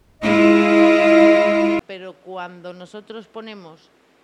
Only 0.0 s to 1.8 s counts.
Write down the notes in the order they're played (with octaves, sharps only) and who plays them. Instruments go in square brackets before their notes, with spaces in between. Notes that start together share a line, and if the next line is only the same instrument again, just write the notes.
[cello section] G#3 E4 F4 [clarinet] D#5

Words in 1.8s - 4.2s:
pero cuando nosotros ponemos